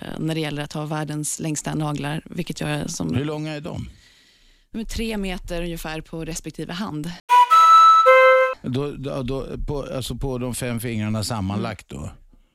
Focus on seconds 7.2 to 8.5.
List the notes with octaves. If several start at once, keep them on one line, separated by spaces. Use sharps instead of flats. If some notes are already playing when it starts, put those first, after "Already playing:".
B5
E6
C5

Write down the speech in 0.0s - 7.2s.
när det gäller att ha världens längsta naglar, vilket jag som Hur långa är de? de är tre meter ungefär på respektive hand.